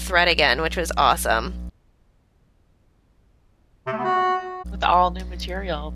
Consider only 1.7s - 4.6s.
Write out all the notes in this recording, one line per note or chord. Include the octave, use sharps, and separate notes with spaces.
C3
A3
B3
F#4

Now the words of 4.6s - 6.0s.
With all new material